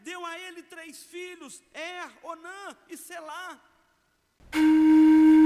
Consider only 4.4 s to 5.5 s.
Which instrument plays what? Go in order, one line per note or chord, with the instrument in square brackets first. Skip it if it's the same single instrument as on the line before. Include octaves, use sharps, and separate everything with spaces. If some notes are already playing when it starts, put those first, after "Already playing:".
[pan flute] D#4